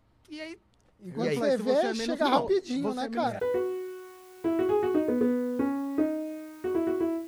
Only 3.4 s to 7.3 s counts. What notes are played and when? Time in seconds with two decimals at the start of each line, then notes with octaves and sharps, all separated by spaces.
3.41 B4
3.54 F#4
4.44 E4
4.59 F#4
4.69 G#4
4.83 F#4
4.94 D#4
5.08 B3
5.21 B3
5.59 C#4
5.98 D#4
6.64 F#4
6.75 E4
6.87 F#4
7.00 E4